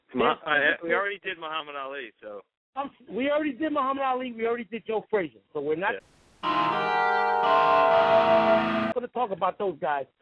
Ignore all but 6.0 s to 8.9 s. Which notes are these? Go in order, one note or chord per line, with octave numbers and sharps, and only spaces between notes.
E3 G#3 D#4 F4 A#5
G#3 G4 A#4 F#5
D4 C5 E5
E2 A2